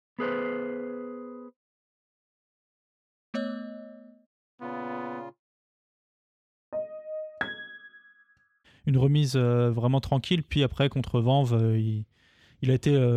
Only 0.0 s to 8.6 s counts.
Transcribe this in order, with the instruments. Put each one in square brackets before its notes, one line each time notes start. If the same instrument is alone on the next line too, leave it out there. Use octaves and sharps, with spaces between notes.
[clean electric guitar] B3 G#4 B4 C5
[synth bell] A3 B3 C#5 D#5
[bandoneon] A#2 C#3 F4 [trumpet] B3
[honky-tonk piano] D#5
G#6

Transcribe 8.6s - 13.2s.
remise euh, vraiment tranquille. Puis après, contre Vanves, euh, il, a été